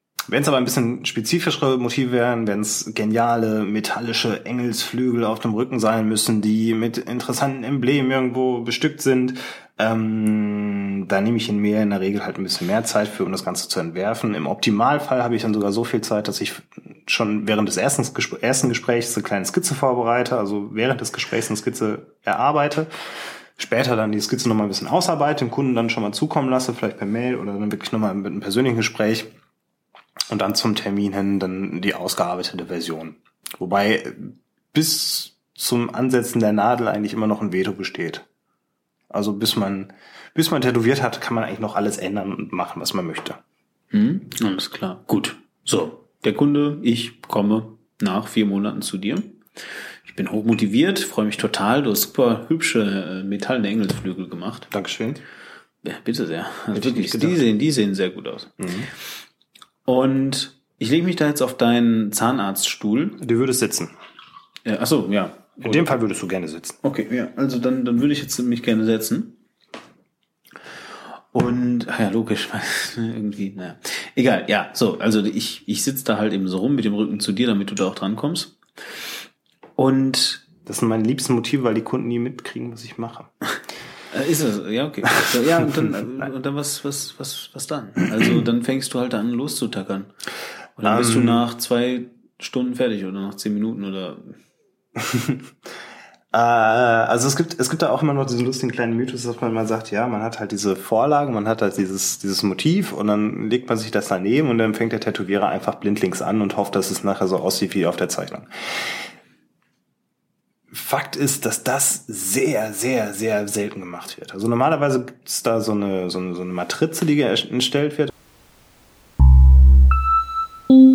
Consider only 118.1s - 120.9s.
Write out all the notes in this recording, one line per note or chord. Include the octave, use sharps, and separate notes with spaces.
C2
E6
C4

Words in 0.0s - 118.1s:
wenn es aber ein bisschen spezifischere Motive wären, wenn es geniale metallische Engelsflügel auf dem Rücken sein müssen, die mit interessanten Emblemen irgendwo bestückt sind, ähm, da nehme ich in mir in der Regel halt ein bisschen mehr Zeit für, um das Ganze zu entwerfen. Im Optimalfall habe ich dann sogar so viel Zeit, dass ich schon während des ersten, Gespr ersten Gesprächs eine kleine Skizze vorbereite, also während des Gesprächs eine Skizze erarbeite später dann die Skizze nochmal ein bisschen ausarbeite, dem Kunden dann schon mal zukommen lasse, vielleicht per Mail oder dann wirklich nochmal mit einem persönlichen Gespräch und dann zum Termin hin dann die ausgearbeitete Version. Wobei äh, bis zum Ansetzen der Nadel eigentlich immer noch ein Veto besteht. Also bis man, bis man tätowiert hat, kann man eigentlich noch alles ändern und machen, was man möchte. Hm? Alles klar. Gut. So, der Kunde, ich komme nach vier Monaten zu dir. Ich bin hochmotiviert, freue mich total. Du hast super hübsche äh, metallene Engelsflügel gemacht. Dankeschön. Ja, bitte sehr. Also wirklich, die sehen, die sehen sehr gut aus. Und ich lege mich da jetzt auf deinen Zahnarztstuhl. Du würdest sitzen. Äh, ach so, ja. In dem Fall würdest du gerne sitzen. Okay, ja, also dann, dann würde ich jetzt mich gerne setzen. Und, ach ja, logisch, irgendwie, naja. Egal, ja, so, also ich, ich sitze da halt eben so rum mit dem Rücken zu dir, damit du da auch dran kommst. Und Das sind meine liebsten Motive, weil die Kunden nie mitkriegen, was ich mache. äh, ist es, ja, okay. Ja, und dann, äh, und dann was, was, was, was dann? Also dann fängst du halt an loszutackern. Und dann bist du Ähm. nach zwei Stunden fertig oder nach zehn Minuten oder Äh, also es gibt, es gibt da auch immer noch diesen lustigen kleinen Mythos, dass man mal sagt, ja, man hat halt diese Vorlagen, man hat halt dieses, dieses Motiv und dann legt man sich das daneben und dann fängt der Tätowierer einfach blindlings an und hofft, dass es nachher so aussieht wie auf der Zeichnung. Fakt ist, dass das sehr, sehr, sehr selten gemacht wird. Also normalerweise gibt es da so eine, so eine, so eine Matrize, die erstellt wird,